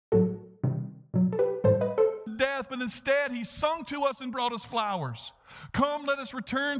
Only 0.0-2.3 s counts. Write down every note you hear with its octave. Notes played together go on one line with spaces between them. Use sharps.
A2 F#3 F#4 A4
C3 D#3 G3
B2 F#3
A4
G4 B4
A2 E3 G3 A4 C5
B4 D#5
A4 C5